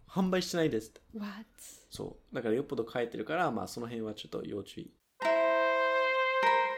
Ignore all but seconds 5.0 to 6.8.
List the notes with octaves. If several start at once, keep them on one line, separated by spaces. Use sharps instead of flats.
E4 C5 A#5
A#4 B5